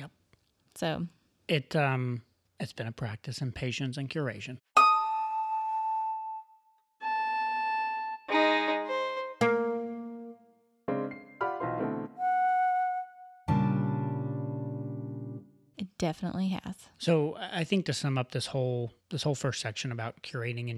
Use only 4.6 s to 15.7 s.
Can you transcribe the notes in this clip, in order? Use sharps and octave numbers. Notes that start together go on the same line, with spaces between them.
A5 D#6
A5
G#3 D#4
C5
A#3
C#3 G#3 C4 D4
C7
F4 G4 D5 F#5 B5 F6
B1 E3 D#4 F4 C5 C6
B2 D3 E3 A3 C4
F#5
A#2 C#3 G3 D4 A5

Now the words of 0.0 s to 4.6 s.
Yep. So It um it's been a practice in patience and curation.